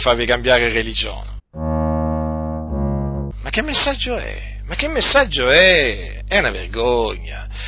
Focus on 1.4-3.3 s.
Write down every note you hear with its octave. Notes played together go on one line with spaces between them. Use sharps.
D#2
C#2